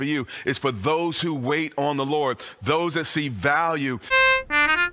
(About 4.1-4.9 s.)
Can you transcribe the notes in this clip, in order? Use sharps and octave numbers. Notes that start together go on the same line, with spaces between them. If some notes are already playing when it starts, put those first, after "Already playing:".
Already playing: C5
D4
D#4
F4